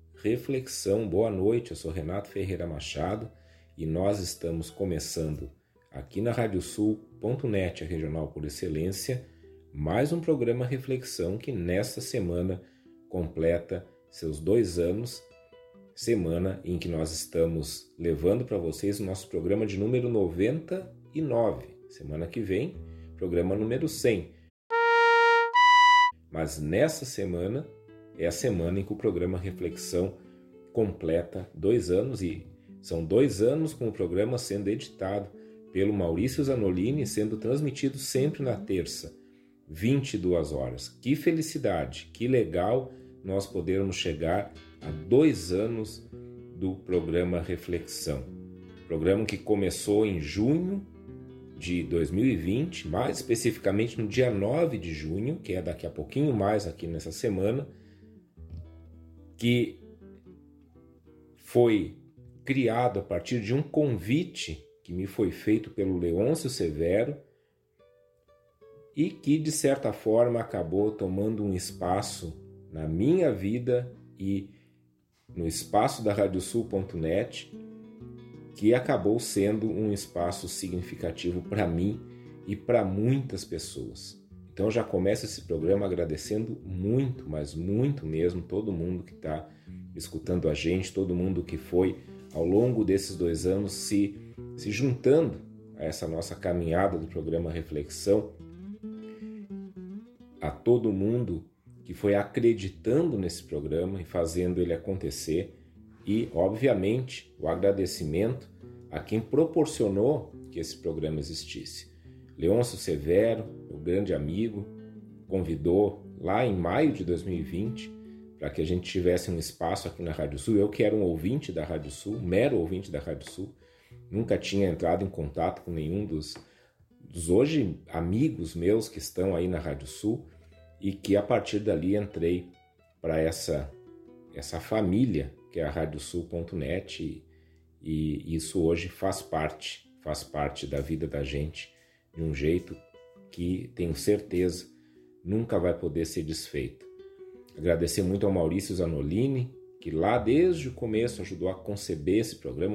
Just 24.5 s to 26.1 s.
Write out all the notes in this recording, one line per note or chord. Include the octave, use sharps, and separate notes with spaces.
A#4
B5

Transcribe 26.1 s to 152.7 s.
Mas nessa semana é a semana em que o programa Reflexão completa dois anos e são dois anos com o programa sendo editado pelo Maurício Zanolini, sendo transmitido sempre na terça, 22 horas. Que felicidade, que legal nós podermos chegar a dois anos do programa Reflexão. Programa que começou em junho de 2020, mais especificamente no dia 9 de junho, que é daqui a pouquinho mais aqui nessa semana que foi criado a partir de um convite que me foi feito pelo Leôncio Severo e que, de certa forma, acabou tomando um espaço na minha vida e no espaço da Radiosul.net, que acabou sendo um espaço significativo para mim e para muitas pessoas. Então já começa esse programa agradecendo muito, mas muito mesmo, todo mundo que está escutando a gente, todo mundo que foi ao longo desses dois anos se, se juntando a essa nossa caminhada do programa Reflexão, a todo mundo que foi acreditando nesse programa e fazendo ele acontecer, e, obviamente, o agradecimento a quem proporcionou que esse programa existisse. Leôncio Severo, meu grande amigo, convidou lá em maio de 2020 para que a gente tivesse um espaço aqui na Rádio Sul. Eu que era um ouvinte da Rádio Sul, mero ouvinte da Rádio Sul, nunca tinha entrado em contato com nenhum dos, dos hoje amigos meus que estão aí na Rádio Sul e que a partir dali entrei para essa essa família que é a radiosul.net e, e isso hoje faz parte, faz parte da vida da gente de um jeito que tenho certeza nunca vai poder ser desfeito. Agradecer muito ao Maurício Zanolini, que lá desde o começo ajudou a conceber esse programa.